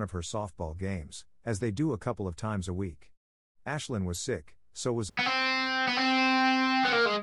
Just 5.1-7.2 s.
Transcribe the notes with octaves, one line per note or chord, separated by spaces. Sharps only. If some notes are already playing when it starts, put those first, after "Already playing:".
B3
C4
B3
C4
B3
A#3
G#3